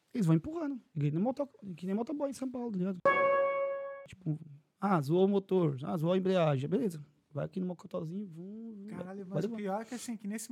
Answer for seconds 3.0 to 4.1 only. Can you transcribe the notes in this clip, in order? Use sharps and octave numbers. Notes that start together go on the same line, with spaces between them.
C#5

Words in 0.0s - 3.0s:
eles vão empurrando. Que nem, moto, que nem motoboy em São Paulo, tá ligado?